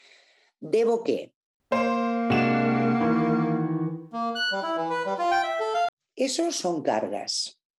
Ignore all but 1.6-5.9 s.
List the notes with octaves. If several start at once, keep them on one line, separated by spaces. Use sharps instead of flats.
A#3 C5
C3 G#3 D4 F#4 E7
D#3 E3
A#3
F#6
G3
E4
E3
B4
G3
F4
G5
E5
A4
F5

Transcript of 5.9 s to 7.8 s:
esos son cargas.